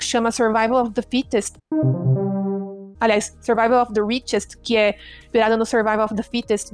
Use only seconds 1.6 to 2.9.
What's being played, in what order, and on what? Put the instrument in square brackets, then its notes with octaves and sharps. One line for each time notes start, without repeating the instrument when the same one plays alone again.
[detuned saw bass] D#4
C3
F3
C3
G3